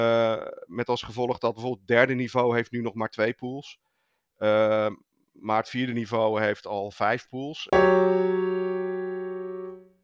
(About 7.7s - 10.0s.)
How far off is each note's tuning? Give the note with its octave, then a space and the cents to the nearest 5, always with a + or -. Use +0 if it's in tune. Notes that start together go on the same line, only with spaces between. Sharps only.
F#3 +0 G4 +0 C#5 +0